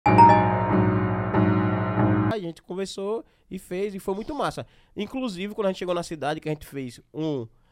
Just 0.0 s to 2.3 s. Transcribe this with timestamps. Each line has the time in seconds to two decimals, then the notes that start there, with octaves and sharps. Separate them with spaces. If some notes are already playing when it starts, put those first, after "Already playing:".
0.06 A#1 G#2 F#3 G#5
0.18 A#5
0.29 D#5 G#5
0.69 A#1 G#2 F#3
1.34 A#1 G#2 F#3
1.97 A#1 G#2 F#3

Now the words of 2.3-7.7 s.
A gente conversou e fez. E foi muito massa. Inclusive, quando a gente chegou na cidade, que a gente fez um.